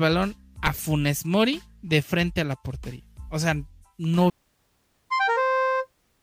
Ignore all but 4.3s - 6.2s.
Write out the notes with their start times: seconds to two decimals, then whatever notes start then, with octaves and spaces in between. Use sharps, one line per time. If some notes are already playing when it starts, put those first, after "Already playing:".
5.11 C6
5.20 G5
5.28 A#4
5.37 C5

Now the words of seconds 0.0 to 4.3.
balón a Funes Mori de frente a la portería. O sea, no